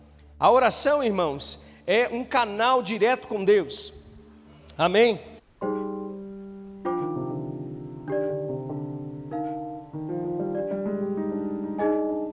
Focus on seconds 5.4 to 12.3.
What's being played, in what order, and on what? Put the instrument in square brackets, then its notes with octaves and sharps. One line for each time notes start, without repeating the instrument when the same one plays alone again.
[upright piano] G3 [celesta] D#4 G#4 C5 G5 C6
[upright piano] F3 [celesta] D4 F4 C5 G5 D6
[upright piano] D#3
C3
D3
[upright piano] D#3 [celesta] D4 G4 D5
[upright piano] D3
C3
D3
[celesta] D#4 A#4 F5
[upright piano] D#3
F3
F3
G3
[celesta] D4 G4 D5
[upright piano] G3
G#3
G4
D#4
D4
D#4
[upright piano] D4 [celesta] D#4 G#4 D#5 G#5
[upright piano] D4
D4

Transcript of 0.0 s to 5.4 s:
A oração, irmãos, é um canal direto com Deus. Amém?